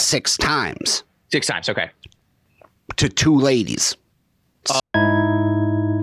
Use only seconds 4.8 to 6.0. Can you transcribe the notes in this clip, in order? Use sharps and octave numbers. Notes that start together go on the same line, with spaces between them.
G#2 D#4 E4 G#6